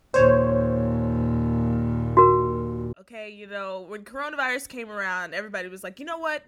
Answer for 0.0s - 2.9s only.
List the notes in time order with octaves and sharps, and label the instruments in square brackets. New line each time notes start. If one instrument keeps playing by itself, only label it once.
[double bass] D#2 A#2 [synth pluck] C5 C#5
[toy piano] F#4 A#4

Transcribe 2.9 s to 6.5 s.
Okay. You know, when coronavirus came around, everybody was like, you know what?